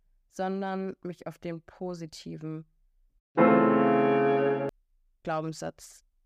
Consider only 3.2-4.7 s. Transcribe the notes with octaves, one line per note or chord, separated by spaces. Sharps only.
C#3 E3 A3 C4 F4 A4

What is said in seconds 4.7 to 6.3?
Glaubenssatz